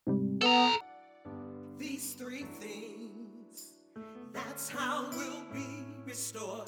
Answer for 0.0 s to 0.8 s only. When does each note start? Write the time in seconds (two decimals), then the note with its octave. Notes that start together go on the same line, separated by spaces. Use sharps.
0.07 G#2 C3 G3
0.41 B3 A4 A#5 E6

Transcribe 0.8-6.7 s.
These three things, that's how we'll be restored.